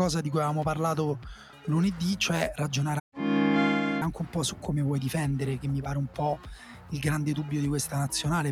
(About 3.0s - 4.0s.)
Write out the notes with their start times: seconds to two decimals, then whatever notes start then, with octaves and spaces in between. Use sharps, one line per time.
3.18 D#3 G#3 C#4 F4
3.54 F5